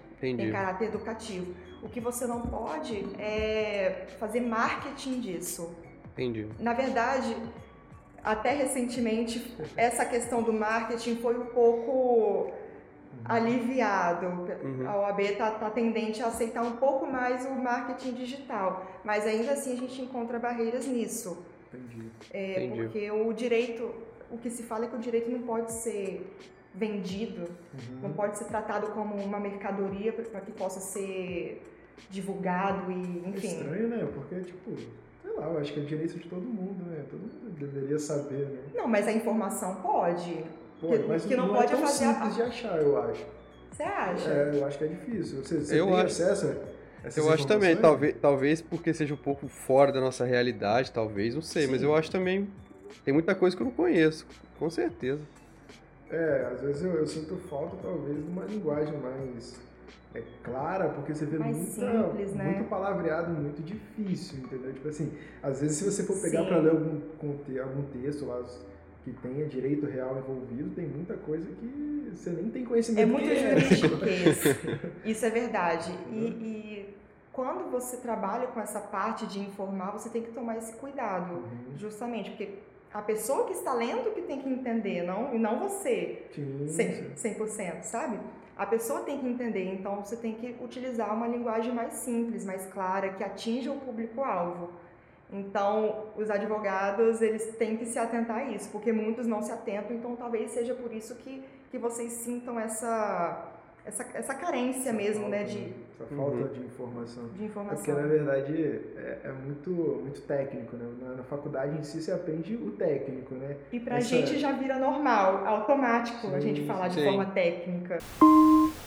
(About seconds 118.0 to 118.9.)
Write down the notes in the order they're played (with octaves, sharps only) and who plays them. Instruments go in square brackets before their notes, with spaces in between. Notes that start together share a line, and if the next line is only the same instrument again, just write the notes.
[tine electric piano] D#4 C6